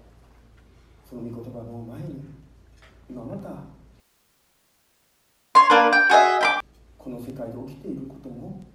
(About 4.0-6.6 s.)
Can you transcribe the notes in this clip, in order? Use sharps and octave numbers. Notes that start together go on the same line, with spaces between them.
C#5 C6
A#3 D4 B4
G5
F#4 G#4 D#5 E5
G5 B5 D6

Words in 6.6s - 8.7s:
この世界で起きていることも